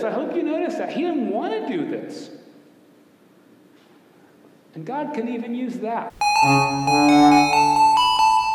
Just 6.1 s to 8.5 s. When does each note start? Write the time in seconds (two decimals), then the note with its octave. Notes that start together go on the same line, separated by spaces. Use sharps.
6.21 G#5
6.36 A5
6.43 C#3 G#5
6.87 D3 G#5
7.09 F#5
7.32 G#5
7.53 A5
7.75 A5
7.97 B5
8.19 A5